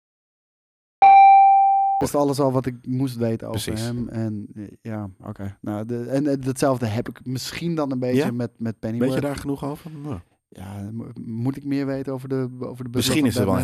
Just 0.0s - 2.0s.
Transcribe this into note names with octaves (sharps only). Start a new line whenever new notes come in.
G5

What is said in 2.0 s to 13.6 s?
wist alles al wat ik moest weten over Precies. hem. En ja, oké. Nou, de, en, en hetzelfde heb ik misschien dan een beetje Ja? met, met Weet Pennyworth. je daar genoeg over? Nou, Ja, mo- moet ik meer weten over de, over de misschien is het wel een